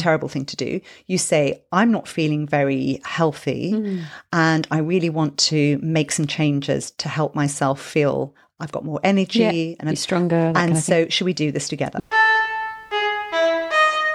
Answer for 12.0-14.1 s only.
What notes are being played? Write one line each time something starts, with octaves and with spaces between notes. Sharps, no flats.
A4
G#4
E4
D#5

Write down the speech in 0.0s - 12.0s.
terrible thing to do. You say, I'm not feeling very healthy mm. and I really want to make some changes to help myself feel I've got more energy Yeah, and I'm stronger, And kind of so, should we do this together?